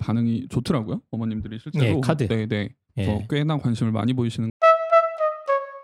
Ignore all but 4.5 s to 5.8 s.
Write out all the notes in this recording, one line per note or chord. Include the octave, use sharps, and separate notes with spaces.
E5
E5
D#5
C#5